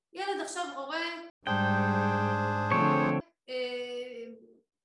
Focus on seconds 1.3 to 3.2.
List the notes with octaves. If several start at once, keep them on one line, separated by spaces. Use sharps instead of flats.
G#2 G3 D4 G#4 C5 G5
D3 F3 A3 C4 C#5